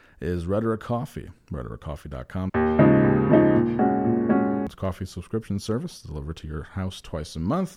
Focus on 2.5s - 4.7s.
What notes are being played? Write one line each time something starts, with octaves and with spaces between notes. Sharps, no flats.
D#2
C#3 F3 G#3 D#4
D#2
C#3 F3 G#3 D#4
A#2
G#3 C#4 F#4
A#2
G#3 C#4 F#4